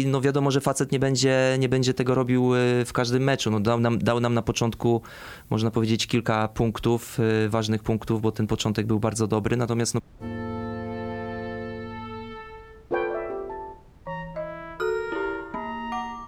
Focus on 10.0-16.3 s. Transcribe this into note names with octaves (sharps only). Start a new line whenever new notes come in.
E2 G#2 F3 A#3 A4
F4 A4 B4 C#5 G5
D5 E5
G4
A5
E3 A#5
E4 D#5
F#4 A4 A#4 F6
E4 G4
A#3 A#5 B5
F#5 D6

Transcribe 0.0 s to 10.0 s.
No wiadomo, że facet nie będzie, nie będzie tego robił e, w każdym meczu. No dał, nam, dał nam na początku, można powiedzieć, kilka punktów, e, ważnych punktów, bo ten początek był bardzo dobry, natomiast no